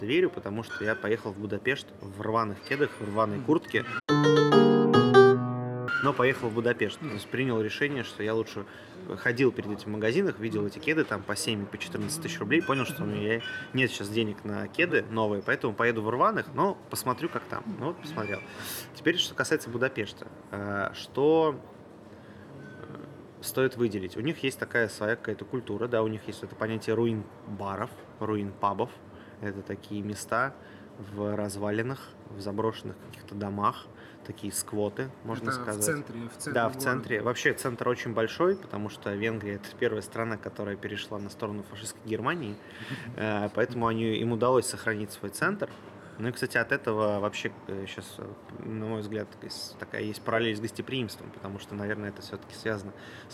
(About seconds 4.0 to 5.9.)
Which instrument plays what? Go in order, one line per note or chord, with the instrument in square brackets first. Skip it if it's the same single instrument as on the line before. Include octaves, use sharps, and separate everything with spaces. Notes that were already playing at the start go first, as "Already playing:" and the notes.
[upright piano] D3 [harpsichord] A4
[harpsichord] A#4
A4
[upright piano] G3 A#3 [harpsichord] G#4
[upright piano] B2 [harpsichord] G#4
[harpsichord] G4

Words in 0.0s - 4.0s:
верю, потому что я поехал в Будапешт в рваных кедах, в рваной куртке,